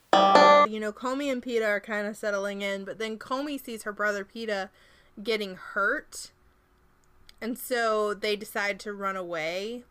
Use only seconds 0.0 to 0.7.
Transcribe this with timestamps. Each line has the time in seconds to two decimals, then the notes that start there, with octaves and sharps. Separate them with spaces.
0.13 G3
0.35 D4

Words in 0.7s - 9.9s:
You know, Komi and Pita are kind of settling in, but then Komi sees her brother Pita getting hurt, and so they decide to run away.